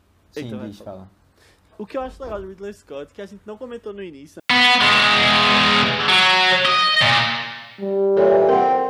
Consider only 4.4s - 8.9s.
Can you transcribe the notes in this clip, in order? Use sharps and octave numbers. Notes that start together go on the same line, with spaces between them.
B3
E2 G#3
F#3
D#5
A#2
G3
A#2 E3 A4 C#5
C4 A#4 F#5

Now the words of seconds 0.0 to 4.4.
Sim, vai, diz, fala. fala. O que eu acho legal de Ridley Scott, que a gente não comentou no início,